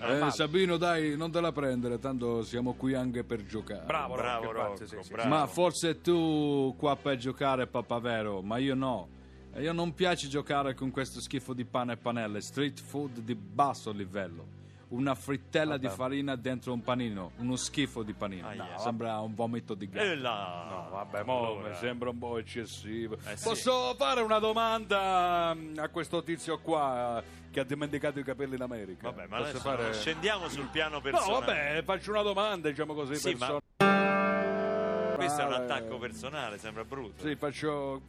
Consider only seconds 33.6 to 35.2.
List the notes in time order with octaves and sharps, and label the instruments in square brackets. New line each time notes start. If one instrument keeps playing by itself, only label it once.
[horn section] G2 F3 A3 [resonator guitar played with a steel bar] G3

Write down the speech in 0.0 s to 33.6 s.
Eh, Sabino, dai, non te la prendere, tanto siamo qui anche per giocare. Bravo, Bravo Rocco, Rocco, sì, sì. bravo. Ma forse tu qua per giocare, papà vero, ma io no. E io non piace giocare con questo schifo di pane e panelle, street food di basso livello. Una frittella di farina dentro un panino, uno schifo di panino. Aia. No, sembra un vomito di gatto. E là. No, vabbè, mo Allora. mi sembra un po' eccessivo. Eh, sì. Posso fare una domanda mm, a questo tizio qua eh, che ha dimenticato i capelli in America? Vabbè, ma adesso fare- scendiamo sul piano No, personale. vabbè, faccio una domanda, diciamo così, Sì, ma personale.